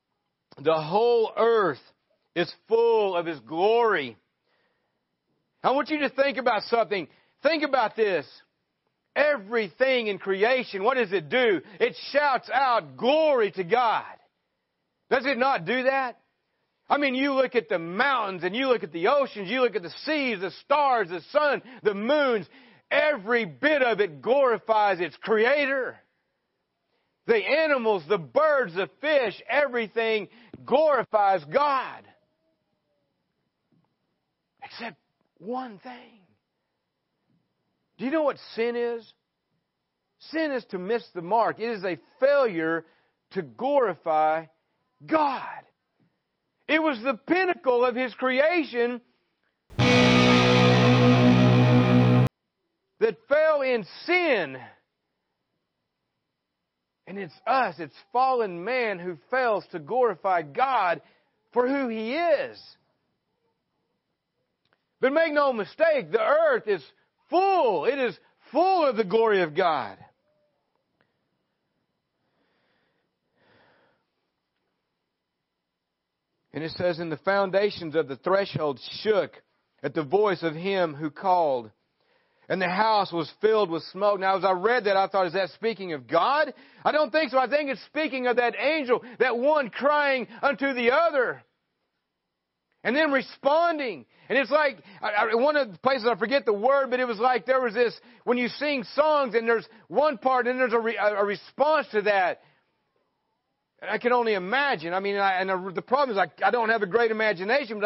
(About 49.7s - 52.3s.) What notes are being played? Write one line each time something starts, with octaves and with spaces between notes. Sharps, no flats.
B1 B3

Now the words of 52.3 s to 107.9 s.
that fell in sin. And it's us, it's fallen man who fails to glorify God for who He is. But make no mistake, the earth is full. It is full of the glory of God. And it says, And the foundations of the threshold shook at the voice of him who called. And the house was filled with smoke. Now, as I read that, I thought, is that speaking of God? I don't think so. I think it's speaking of that angel, that one crying unto the other. And then responding. And it's like, I, one of the places I forget the word, but it was like there was this, when you sing songs and there's one part and there's a, re, a response to that. I can only imagine. I mean, I, and the problem is I, I don't have a great imagination, but